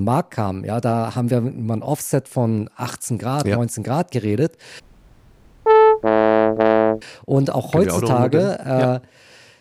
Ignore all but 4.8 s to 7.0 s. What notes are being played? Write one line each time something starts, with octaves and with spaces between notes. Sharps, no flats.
A4
A2
A2